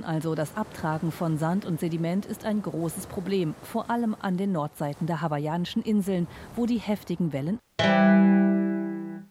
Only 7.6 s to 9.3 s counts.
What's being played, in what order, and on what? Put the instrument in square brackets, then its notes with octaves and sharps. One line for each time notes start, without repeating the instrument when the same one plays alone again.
[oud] E3 G3